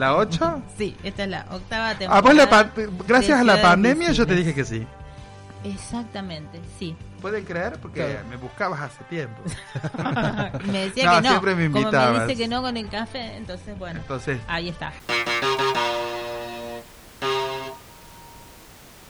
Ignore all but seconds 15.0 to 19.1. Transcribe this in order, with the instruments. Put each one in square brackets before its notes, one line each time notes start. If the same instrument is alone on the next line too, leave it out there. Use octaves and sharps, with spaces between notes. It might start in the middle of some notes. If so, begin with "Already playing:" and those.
[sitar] A#2
A#2
C3
C3
A#2
C3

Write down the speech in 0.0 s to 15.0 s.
¿La 8? Sí, esta es la octava temporada. A vos la pa- gracias a la pandemia yo te dije que sí. Exactamente, sí. ¿Pueden creer? Porque me buscabas hace tiempo. Me decía No, que no. siempre me Como me invitabas. dice que no con el café, entonces bueno, Entonces, ahí está.